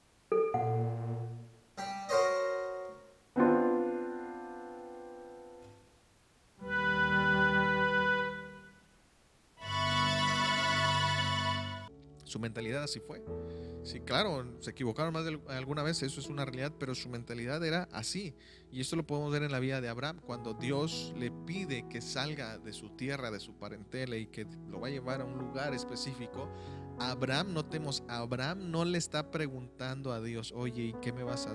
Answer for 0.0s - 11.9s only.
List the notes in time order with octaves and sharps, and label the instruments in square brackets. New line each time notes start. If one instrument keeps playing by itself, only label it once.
[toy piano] A4
[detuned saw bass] A#2 [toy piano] F#5
[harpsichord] G3 G4
F#4 A#4 C5 C#5 D#5
[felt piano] B3 C4 D4 F4
[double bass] D#2 G3 [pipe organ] B4
[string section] G1 E5 B5 C#6 F#6 A6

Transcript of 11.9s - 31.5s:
su mentalidad así fue. Sí, claro, se equivocaron más de alguna vez, eso es una realidad, pero su mentalidad era así. Y esto lo podemos ver en la vida de Abraham, cuando Dios le pide que salga de su tierra, de su parentela y que lo va a llevar a un lugar específico. Abraham, notemos, Abraham no le está preguntando a Dios, oye, ¿y qué me vas a